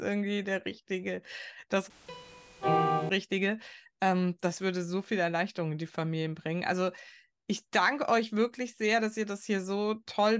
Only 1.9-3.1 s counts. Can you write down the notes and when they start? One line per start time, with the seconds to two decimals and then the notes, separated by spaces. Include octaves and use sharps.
2.09 B4
2.63 B2 D#3 E3 G4